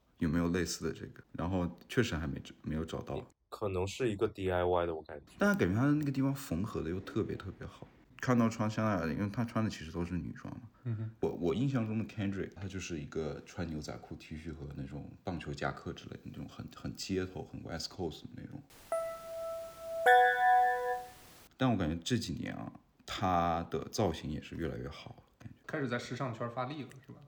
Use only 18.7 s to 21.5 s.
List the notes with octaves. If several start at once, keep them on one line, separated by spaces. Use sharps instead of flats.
E5
B4 F#5 B5 G#6 A6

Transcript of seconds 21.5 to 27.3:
但我感觉这几年啊，他的造型也是越来越好了，感觉。开始在时尚圈发力了，是吧？